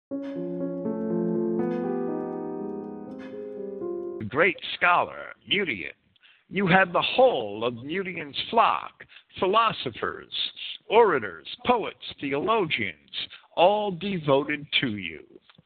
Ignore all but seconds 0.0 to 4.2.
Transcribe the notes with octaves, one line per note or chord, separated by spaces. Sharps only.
C#4
F3
C#4
A3
F3
F3
B3
G4
D#4
G4
G#3
G4
C4
G#4
G3
F4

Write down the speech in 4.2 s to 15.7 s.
great scholar, Mutian. You have the whole of Mutian's flock, philosophers, orators, poets, theologians, all devoted to you,